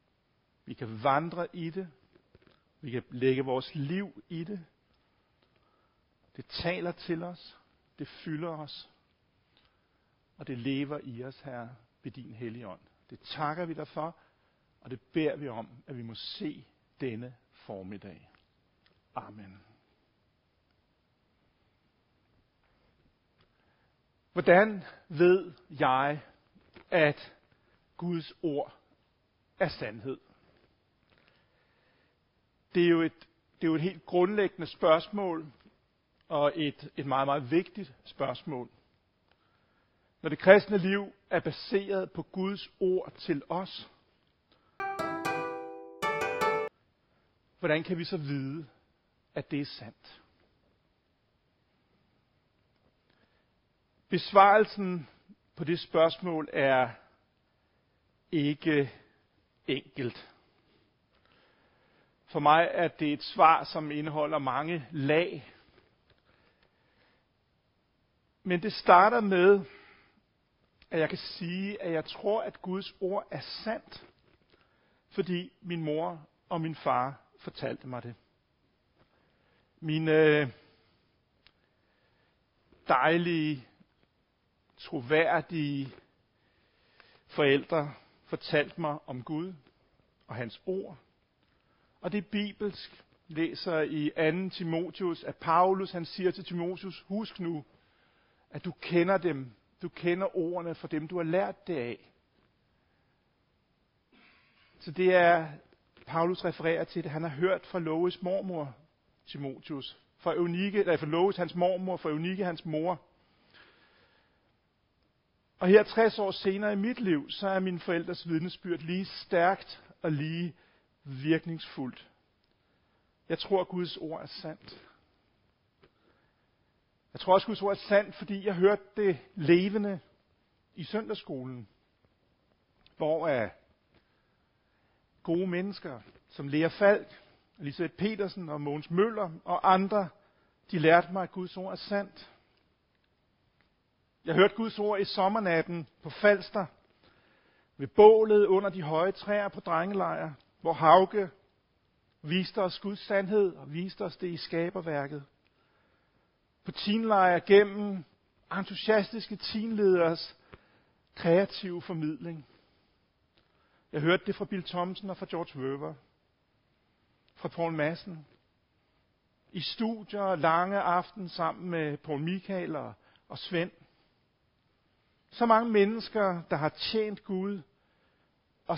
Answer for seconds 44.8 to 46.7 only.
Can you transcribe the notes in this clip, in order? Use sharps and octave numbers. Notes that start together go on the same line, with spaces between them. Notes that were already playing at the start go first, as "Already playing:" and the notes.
Already playing: G4
E4
G4 B4
A4 D5
G4 B4
A4 D5